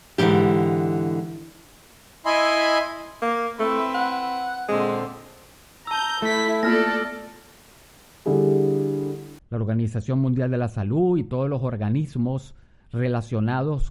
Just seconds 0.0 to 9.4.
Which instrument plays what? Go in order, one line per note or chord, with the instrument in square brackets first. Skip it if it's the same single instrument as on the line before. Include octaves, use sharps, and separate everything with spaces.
[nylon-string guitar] G#2 D3 E3 F3 G4
[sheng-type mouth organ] E4 D#5 E5 G#5 B5 C6
[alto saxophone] A#3
[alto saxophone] A3 [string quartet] C4 E4 B4
[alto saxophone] F#5
[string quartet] A#2 D3 C4 [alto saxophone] G#3
[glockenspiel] A5 E6 [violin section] A#5 G6
[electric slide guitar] A3 [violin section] E4 B6
[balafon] A#3 B3 F4 [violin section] A4 D5 [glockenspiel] F6 A#6
[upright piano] D3 G3 D4 E4 G#4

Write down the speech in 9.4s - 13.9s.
la Organización Mundial de la Salud y todos los organismos relacionados